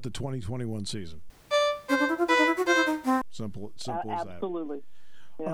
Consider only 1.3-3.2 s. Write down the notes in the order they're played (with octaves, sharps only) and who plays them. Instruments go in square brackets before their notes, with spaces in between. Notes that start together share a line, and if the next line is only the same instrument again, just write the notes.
[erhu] D5
[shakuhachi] C#4 [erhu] C5
[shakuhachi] D4
E4
F4
[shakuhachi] E4 [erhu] B4
[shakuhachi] D#4
E4
F#4
[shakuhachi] F4 [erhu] C5
[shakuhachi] E4
D#4
C4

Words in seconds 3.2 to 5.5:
Simple, simple uh, as that. Absolutely. Yeah.